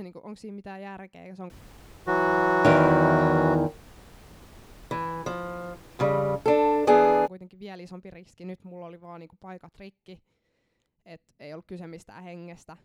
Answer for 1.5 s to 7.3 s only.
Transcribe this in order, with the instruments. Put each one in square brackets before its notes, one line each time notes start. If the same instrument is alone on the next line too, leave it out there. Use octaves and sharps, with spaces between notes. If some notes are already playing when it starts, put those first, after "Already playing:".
[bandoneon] E3 F#3 F#4
[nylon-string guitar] E2 D#3
[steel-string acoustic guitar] E3
F3
F2 C#3 G3
D4 A4
E3 B3 D4 G#4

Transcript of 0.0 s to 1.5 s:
niinku, onko siinä mitään järkeä? Se on